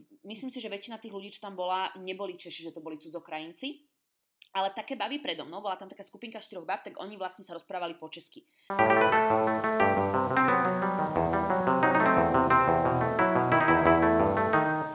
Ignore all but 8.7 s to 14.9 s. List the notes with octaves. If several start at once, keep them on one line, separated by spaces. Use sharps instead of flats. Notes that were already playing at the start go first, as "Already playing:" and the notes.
Already playing: G3
A2 G4
G4
A3 B4
A3 A4
A2
A3
A3
G2 G4
G2
C3
C3
C4
F#3 B3
F#3
G3
D#3
E2
G3
F#3
C3
F#3 D#4
D#4
A3
C4
E2
C3
C3 C4
E2
B2
A3
F#3 E4
B2
D#3 E4
D#4
E2 E4
E2 E4
A3
G2
A3
D#3 D#4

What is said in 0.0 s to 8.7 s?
myslím si, že väčšina tých ľudí, čo tam bola, neboli Češi, že to boli cudzokrajinci. Ale také baby predo mnou, bola tam taká skupinka štyroch bab, tak oni vlastne sa rozprávali po česky.